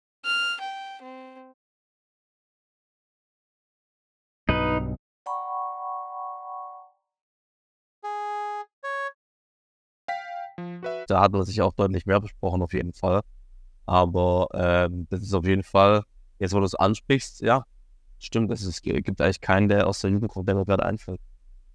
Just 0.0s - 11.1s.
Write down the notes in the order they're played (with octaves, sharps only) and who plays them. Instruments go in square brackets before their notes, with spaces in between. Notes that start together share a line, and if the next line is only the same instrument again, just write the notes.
[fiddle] F6
G5
C4
[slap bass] B1 G2 B2 [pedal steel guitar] D#4 B4
[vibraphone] D5 F#5 G5 A#5 B5 C#6
[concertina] G#4
C#5
[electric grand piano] F5 G5 B6
F3
F#4 B4 E5